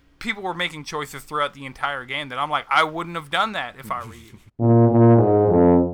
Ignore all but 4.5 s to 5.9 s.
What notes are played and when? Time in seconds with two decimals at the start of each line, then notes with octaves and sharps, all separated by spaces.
4.59 A#2
4.89 A#2
5.18 G#2
5.48 F2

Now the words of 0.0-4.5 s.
people were making choices throughout the entire game that I'm like, I wouldn't have done that if I were you.